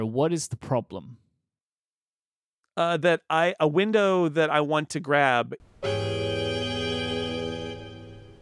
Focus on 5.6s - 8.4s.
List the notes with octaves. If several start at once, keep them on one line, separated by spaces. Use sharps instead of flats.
E2 G#2 G4 G#4 C#5 G5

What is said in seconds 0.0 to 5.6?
what is the problem? Uh, that I a window that I want to grab